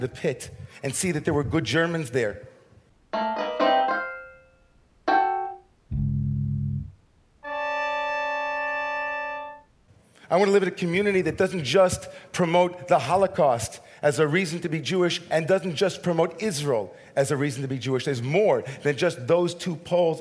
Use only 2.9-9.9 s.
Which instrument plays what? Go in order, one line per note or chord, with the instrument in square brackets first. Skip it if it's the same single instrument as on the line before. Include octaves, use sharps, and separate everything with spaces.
[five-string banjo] A3 A#3
A#3 B4 D#5
G3 C4 D#4 B4 E5
C5 F5
F#4 A4 G5
[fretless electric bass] G1 C#2
[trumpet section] C#4 D5 A5